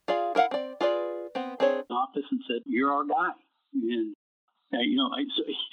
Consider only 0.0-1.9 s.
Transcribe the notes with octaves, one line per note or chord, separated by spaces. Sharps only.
F4 G#4 D5 F5
E4 A#4 C5 F5 F#5
C4 D5
F4 G#4 B4 D5
B3 C4
C4 D4 G#4 C5 C#5